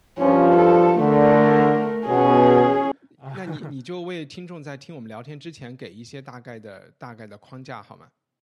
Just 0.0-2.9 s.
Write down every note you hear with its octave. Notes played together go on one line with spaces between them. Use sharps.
G2 F3 C#4
A4
D3 A3 A#4
B2 C#4 G#4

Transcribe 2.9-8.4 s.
那你你就为听众在听我们聊天之前给一些大概的大概的框架好吗？